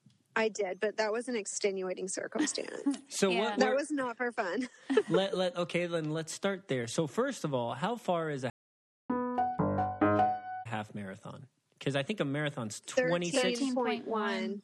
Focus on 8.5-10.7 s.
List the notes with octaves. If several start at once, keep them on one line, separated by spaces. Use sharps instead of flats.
B3
F#5
G1
F#5
G#2
F#5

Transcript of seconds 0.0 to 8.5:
I did, but that was an extenuating circumstance. So Yeah. what? that was not for fun. let, let okay then let's start there so first of all how far is a